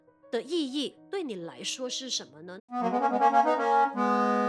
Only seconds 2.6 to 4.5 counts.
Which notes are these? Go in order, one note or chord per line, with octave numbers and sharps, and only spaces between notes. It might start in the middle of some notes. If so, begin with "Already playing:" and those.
B3
F#3 A#3
G#3 B3
A#3 C#4
G#3 B3
A#3 C#4
A#3 C#4
B3 D#4
A#3 C#4
G#3 B3